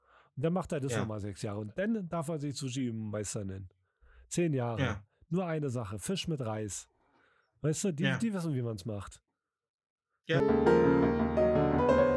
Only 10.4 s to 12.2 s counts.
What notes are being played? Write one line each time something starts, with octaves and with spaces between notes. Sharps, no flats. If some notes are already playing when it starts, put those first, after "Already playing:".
Already playing: C#3 G#3 A4
D#2
F3 A#4
C#3
D#2
D#2
F#3 D#5
D3
E2
B4
E2 C5
C#5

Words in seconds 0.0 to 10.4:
Und dann macht er das Ja. nochmal sechs Jahre. Und dann darf er sich Sushi-Meister nennen. Zehn Jahre. Ja. Nur eine Sache: Fisch mit Reis. Weißt du, die, Ja. die wissen, wie man es macht. Ja.